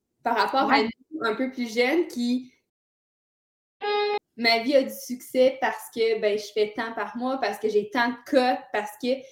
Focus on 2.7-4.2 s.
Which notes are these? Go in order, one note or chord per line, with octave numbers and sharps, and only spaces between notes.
G#4